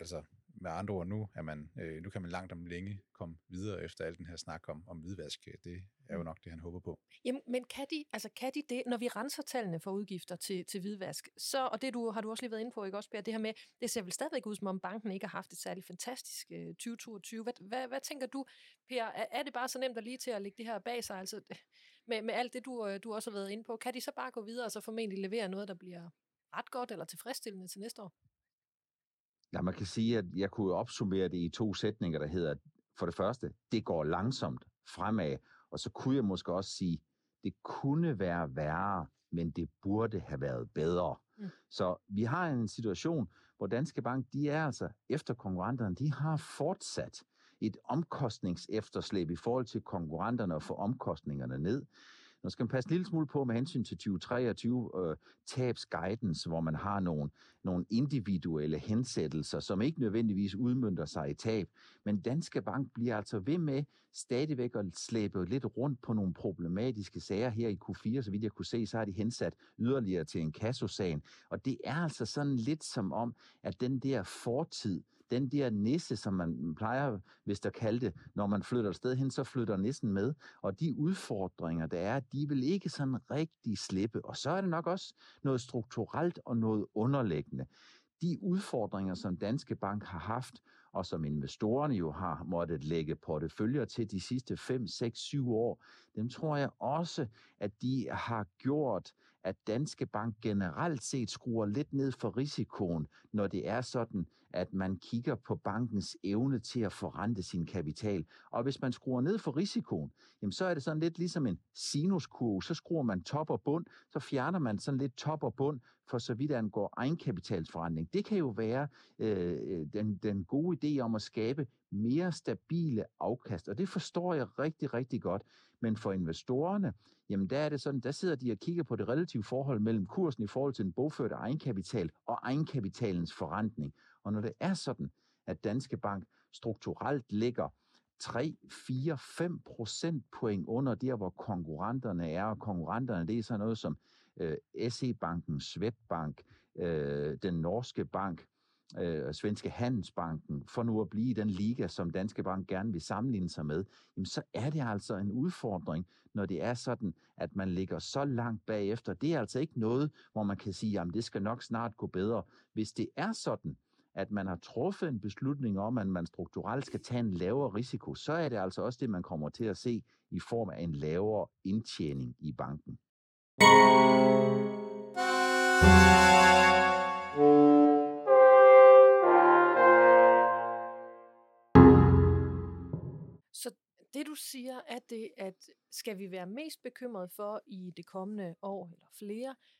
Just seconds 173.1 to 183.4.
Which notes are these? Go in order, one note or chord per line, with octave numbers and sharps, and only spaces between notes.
C3 G#3 A#5 B5 C#6 C#7
C4 F#4
E2 F#3 G3 C#5 F5 A5
D3
G4 C5
D#2 F4
A#2 C5
C2 F2 G#4